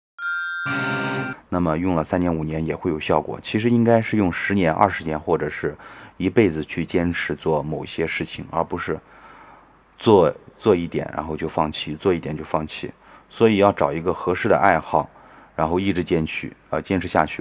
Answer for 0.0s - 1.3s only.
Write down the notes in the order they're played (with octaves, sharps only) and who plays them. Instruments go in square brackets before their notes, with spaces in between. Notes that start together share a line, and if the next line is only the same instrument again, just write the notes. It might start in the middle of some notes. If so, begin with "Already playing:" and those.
[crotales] F6 G6
[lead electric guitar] C#2 C3 [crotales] D6 D7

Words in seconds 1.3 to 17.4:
那么用了三年五年也会有效果，其实应该是用十年、二十年或者是一辈子去坚持做某些事情，而不是做做一点然后就放弃，做一点就放弃。所以要找一个合适的爱好，然后一直坚持，呃，坚持下去。